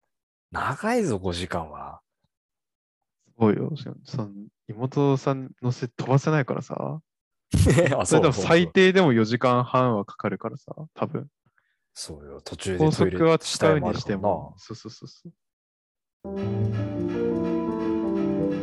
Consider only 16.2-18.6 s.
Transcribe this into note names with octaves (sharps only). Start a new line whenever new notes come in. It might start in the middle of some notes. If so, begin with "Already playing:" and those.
G3
A2
A2
D4
F3
A#3
E4
E4
A3
E4
G3
D3
E3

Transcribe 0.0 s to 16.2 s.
長いぞ、5時間は。そうよ。その妹さん乗せ飛ばせないからさ。あそれでも最低でも4時間半はかかるからさ、多分。そうよ。途中で高速はした使うにしても。そうそうそうそう。